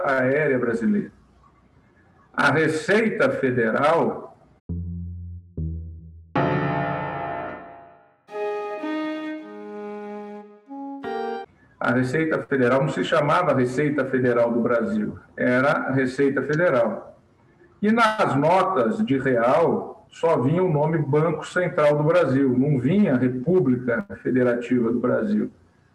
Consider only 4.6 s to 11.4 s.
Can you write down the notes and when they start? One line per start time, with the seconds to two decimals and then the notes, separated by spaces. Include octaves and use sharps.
4.69 F2
5.57 E2
6.36 F#1 B1 D3 F3 F#3
8.31 G#4 D#5
8.80 D#4
9.42 G#3
10.69 C#4
11.04 A#3 G4 A4 G5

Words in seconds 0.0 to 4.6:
Aérea Brasileira. A Receita Federal